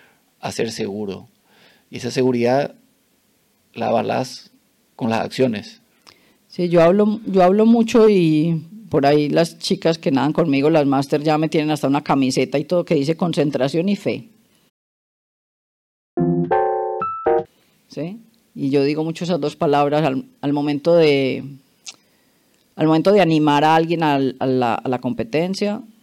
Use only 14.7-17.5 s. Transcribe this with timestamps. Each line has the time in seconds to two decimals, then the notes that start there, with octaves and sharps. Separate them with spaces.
16.17 E3 F3 C4 F4
16.51 F#4 A4 C5 C#5 G5 A5
17.02 E6
17.26 F4 F#4 A#4 D#5 F#5 G5